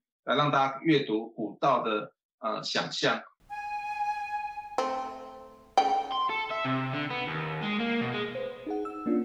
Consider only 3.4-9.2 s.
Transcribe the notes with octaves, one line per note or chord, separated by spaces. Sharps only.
G#5
A3 C4
C#3 A3 G5
C6
A4
E5
C3
D3
B3
D#2
G#3
A#3
B2
G#3
B4 C5
D#4 G#4 F#5
E6
A#3 C#4 D4 F4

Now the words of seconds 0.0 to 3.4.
来让大家阅读古道的呃想象。